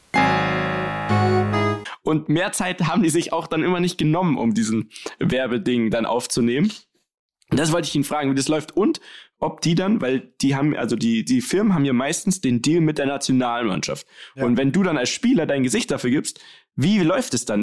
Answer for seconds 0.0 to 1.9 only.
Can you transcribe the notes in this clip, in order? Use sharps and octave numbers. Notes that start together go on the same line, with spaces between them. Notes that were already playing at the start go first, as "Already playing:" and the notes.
G#1 F#3 C4 G#5 C7
G#2 F#4
D#4 E4 G#4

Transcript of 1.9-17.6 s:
Und mehr Zeit haben die sich auch dann immer nicht genommen, um diesen Werbeding dann aufzunehmen. Und das wollte ich ihn fragen, wie das läuft und ob die dann, weil die haben, also die, die Firmen haben ja meistens den Deal mit der Nationalmannschaft. Ja. Und wenn du dann als Spieler dein Gesicht dafür gibst, wie läuft es dann?